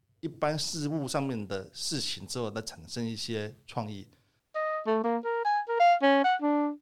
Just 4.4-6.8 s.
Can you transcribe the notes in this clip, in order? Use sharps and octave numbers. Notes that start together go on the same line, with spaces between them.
D#5
A3
A#3
A#4
G#5
A#4
F5
C#4
F#5
D4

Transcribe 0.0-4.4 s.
一般事物上面的事情之后，再产生一些创意。